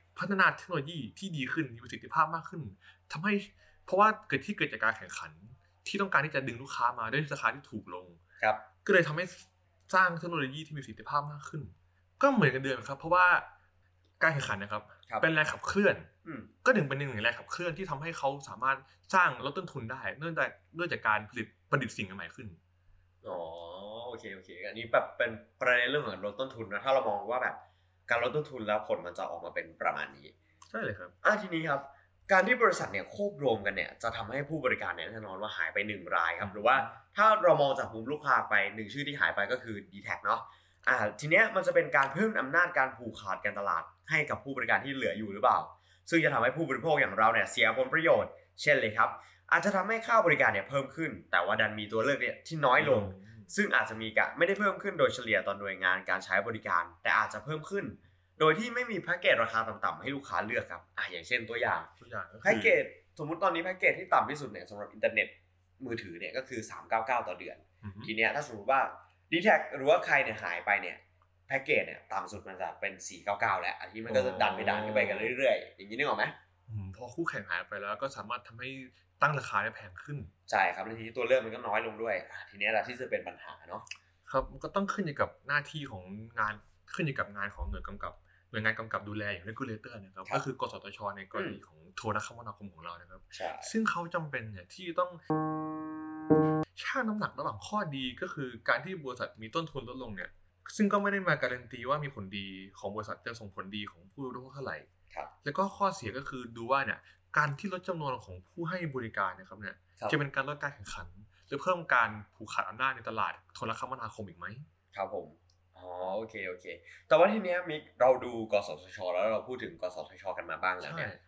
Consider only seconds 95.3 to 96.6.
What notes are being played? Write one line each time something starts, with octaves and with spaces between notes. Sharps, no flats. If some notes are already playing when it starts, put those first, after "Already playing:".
Already playing: D#3
D#3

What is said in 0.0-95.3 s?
พัฒนาเทคโนโลยีที่ดีขึ้นมีประสิทธิภาพมากขึ้นทำให้เพราะว่าเกิดที่เกิดจากการแข่งขันที่ต้องการที่จะดึงลูกค้ามาด้วยราคาที่ถูกลงครับก็เลยทำให้สร้างเทคโนโลยีที่มีประสิทธิภาพมากขึ้นก็เหมือนกันเดิมครับ เพราะว่าการแข่งขันนะครับครับเป็นแรงขับเคลื่อนอืมก็หนึ่งเป็นหนึ่งในแรงขับเคลื่อนที่ทำให้เขาสามารถสร้างลดต้นทุนได้ เนื่องจากเนื่องจากการผลิตประดิษฐ์สิ่งใหม่ๆขึ้นอ๋อโอเคโอเค อันนี้แบบเป็นประเด็นเรื่องของลดต้นทุนนะถ้าเรามองว่าแบบการลดต้นทุนแล้วผลมันจะออกมาเป็นประมาณนี้ใช่เลยครับอะทีนี้ครับการที่บริษัทเนี่ยควบรวมกันเนี่ยจะทำให้ผู้บริการเนี่ยแน่นอนว่าหายไปหนึ่งรายครับหรือว่า ถ้าเรามองจากมุมลูกค้าไปหนึ่งชื่อที่หายไปก็คือ d t แทเนาะ อ่าทีเนี้ยมันจะเป็นการเพิ่มอำนาจการผูกขาดการตลาด ให้กับผู้บริการที่เหลืออยู่หรือเปล่าซึ่งจะทำให้ผู้บริโภคอย่างเราเนี่ยเสียผลประโยชน์ เช่นเลยครับอาจจะทำให้ค่าบริการเนี่ยเพิ่มขึ้น แต่ว่าดันมีตัวเลือกเนี่ยที่น้อยลงซึ่งอาจจะมีกะไม่ได้เพิ่มขึ้นโดยเฉลี่ยต่อหน่วยงานการใช้บริการ แต่อาจจะเพิ่มขึ้นโดยที่ไม่มีแพ็กเกจราคาต่ำๆให้ลูกค้าเลือกครับอะอย่างเช่นตัวอย่างตัวอย่างก็คือแพ็กเกจสมมุติตอนนี้แพ็กเกจที่ต่ำที่สุดเนี่ยสำหรับอินเทอร์เน็ตมือถือเนี่ยก็คือ 399 ต่อเดือนอือฮึทีเนี้ยถ้าสมมติว่า d t แทหรือว่าใครเนี่ยหายไปเนี่ย แพ็กเกจเนี่ยต่ำสุดมันจะเป็น 499 แล้ว อันนี้มันก็จะดันไปดันขึ้นไปกันเรื่อยๆ อย่างนี้นึกออกไหม อืมพอคู่แข่งหายไปแล้วก็สามารถทำให้ตั้งราคาได้แพงขึ้นใช่ครับแล้วทีนี้ตัวเลือกมันก็น้อยลงด้วยอะทีเนี้ยแหละที่จะเป็นปัญหาเนาะครับมันก็ต้องขึ้นอยู่กับหน้าที่ของงานขึ้นอยู่กับงานของหน่วยกำกับห น่วยงานกำกับดูแลอย่าง regulator นะครับครับก็คือกสทช ในกรณีของโทรคมนาคมของเรานะครับใช่ซึ่งเขาจำเป็นเนี่ยที่ต้อง